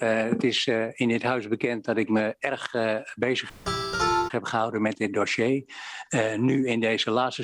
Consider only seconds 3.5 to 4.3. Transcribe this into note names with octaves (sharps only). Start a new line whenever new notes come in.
E4 G4
A#4
F4 A4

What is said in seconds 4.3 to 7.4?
heb gehouden met dit dossier. nu in deze laatste